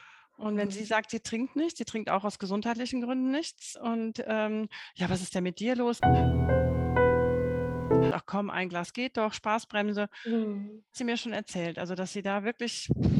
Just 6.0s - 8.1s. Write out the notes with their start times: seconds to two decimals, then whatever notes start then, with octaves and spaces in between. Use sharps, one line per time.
6.03 E1 E2 C3 F#5
6.49 C5
6.96 B4
7.91 C3 E3 A4